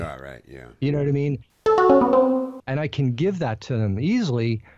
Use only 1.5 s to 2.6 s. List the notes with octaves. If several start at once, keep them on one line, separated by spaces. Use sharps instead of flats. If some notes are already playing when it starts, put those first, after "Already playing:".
A4
F#4
C#4
B3
C4